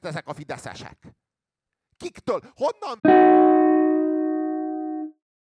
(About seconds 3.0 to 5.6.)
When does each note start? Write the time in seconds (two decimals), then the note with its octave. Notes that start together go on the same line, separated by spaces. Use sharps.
3.05 D#4 F#4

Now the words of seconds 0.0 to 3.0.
ezek a fideszesek? Kiktől? Honnan